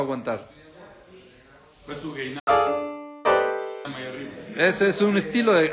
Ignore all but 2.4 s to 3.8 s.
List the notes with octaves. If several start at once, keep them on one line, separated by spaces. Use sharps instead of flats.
G#4 A4 D5 F5 D#6 E6
D4
G4 A4 B4 C5 D5 D#5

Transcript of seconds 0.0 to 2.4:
aguantar. Pues su Geinam ahí arriba.